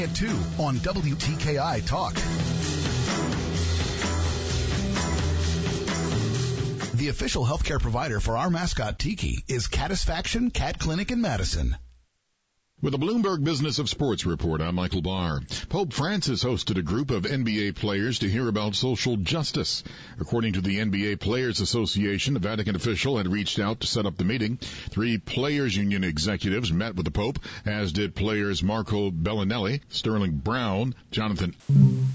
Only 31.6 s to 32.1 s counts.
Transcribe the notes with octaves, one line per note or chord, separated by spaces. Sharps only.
C#3
G3
C3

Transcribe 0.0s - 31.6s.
at 2 on WTKI Talk. The official healthcare provider for our mascot Tiki is Catisfaction Cat Clinic in Madison. With the Bloomberg Business of Sports report, I'm Michael Barr. Pope Francis hosted a group of NBA players to hear about social justice. According to the NBA Players Association, a Vatican official had reached out to set up the meeting. Three players union executives met with the Pope, as did players Marco Belinelli, Sterling Brown, Jonathan